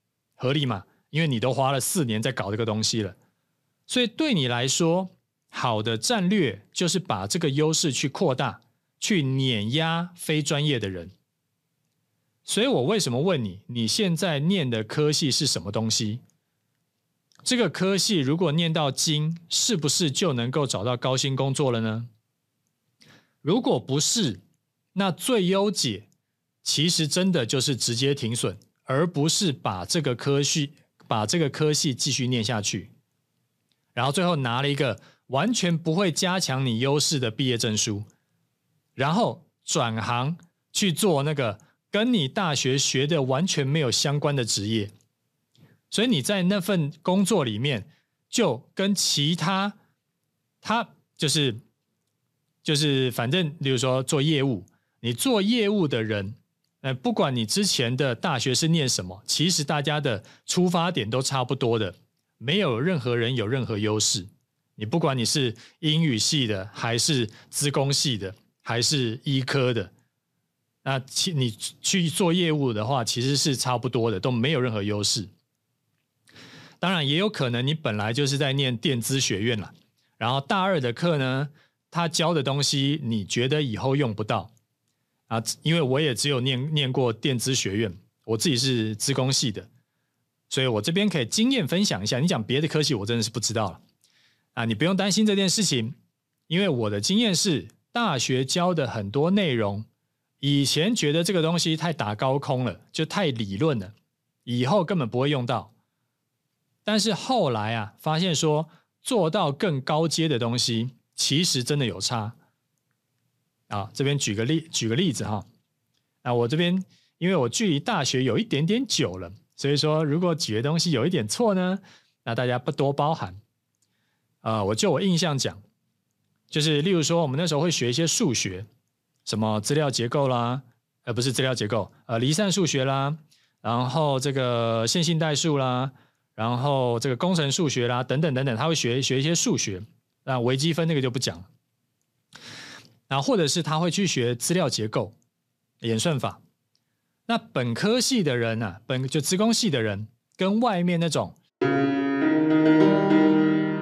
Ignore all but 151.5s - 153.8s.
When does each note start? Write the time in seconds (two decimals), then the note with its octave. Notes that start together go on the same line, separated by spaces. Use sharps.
151.61 C#3
152.21 D#3
152.50 D#3
152.66 D#3
152.80 G3
153.10 D#3